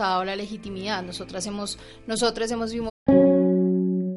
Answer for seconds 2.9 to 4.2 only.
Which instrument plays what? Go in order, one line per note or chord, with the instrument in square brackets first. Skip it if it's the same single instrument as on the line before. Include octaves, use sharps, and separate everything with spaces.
[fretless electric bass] F#3 C#4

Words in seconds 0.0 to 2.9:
ha dado la legitimidad. Nosotras hemos, nosotras hemos